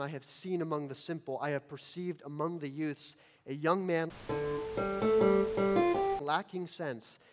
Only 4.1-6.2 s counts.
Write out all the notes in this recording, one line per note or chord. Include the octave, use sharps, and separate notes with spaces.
D3
G3
A3
G3
G3
F4
G4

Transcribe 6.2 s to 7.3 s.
lacking sense,